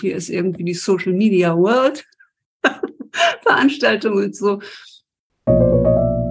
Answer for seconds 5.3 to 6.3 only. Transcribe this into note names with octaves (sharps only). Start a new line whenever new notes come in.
B1 A#2 F3 C#5 D#5
C5 D5
B4 C#5
C#5 D#5
D5 E5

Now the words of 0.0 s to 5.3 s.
hier ist irgendwie die Social Media World Veranstaltung und so